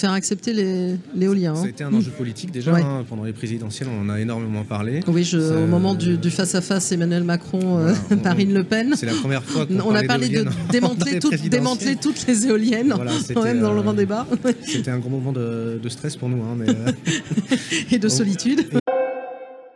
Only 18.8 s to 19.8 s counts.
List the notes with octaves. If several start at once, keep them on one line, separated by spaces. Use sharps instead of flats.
C5 F#5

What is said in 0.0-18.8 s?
faire accepter l'éolien. Hein. Ça a été un enjeu politique déjà hein, pendant les présidentielles, on en a énormément parlé. Oui, au moment du, face à face Emmanuel Macron, Marine Le Pen. C'est la première fois qu'on on a parlé de démanteler, démanteler toutes les éoliennes. Voilà, dans le grand euh, débat. C'était un grand moment de, stress pour nous. Hein, mais, euh, et de solitude.